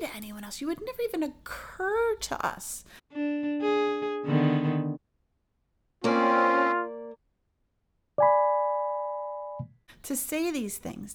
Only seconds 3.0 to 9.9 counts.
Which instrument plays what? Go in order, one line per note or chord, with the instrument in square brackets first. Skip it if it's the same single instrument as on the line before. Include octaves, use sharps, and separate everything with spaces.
[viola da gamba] D4
G#4
D3 D#3 B3
[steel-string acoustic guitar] A#3 D5 [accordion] C4 C#4 [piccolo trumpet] F4
[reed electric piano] D5 G#5 B5